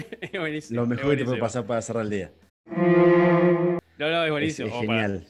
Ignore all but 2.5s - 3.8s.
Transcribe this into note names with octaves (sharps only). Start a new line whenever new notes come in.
E3 F3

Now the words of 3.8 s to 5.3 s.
No, no, es buenísimo. Es- para- genial.